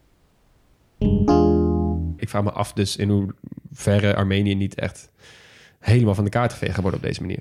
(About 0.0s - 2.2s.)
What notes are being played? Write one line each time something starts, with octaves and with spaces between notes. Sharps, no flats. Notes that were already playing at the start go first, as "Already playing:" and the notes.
F1 G2 G#3
E2 G#3 D4 F4 G#4